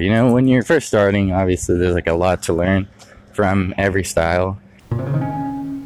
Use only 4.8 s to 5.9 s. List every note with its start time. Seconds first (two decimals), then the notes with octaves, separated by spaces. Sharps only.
4.91 A#2
4.99 C3
5.06 C#3
5.14 D#3
5.21 C#4